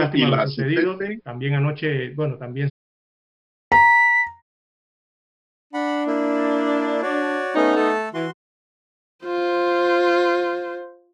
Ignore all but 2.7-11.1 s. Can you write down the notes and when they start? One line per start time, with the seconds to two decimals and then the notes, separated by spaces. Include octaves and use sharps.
3.72 A#5 B6
5.74 D4 F#5 B5
6.07 A#3 E4
7.02 F#4 C#5 D5
7.55 A3 B3 C#4 D#4
7.76 A3 A4 A5
8.14 E3 F#4 C6
9.25 F4 C5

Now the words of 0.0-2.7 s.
lástima lo sucedido. También anoche, bueno, también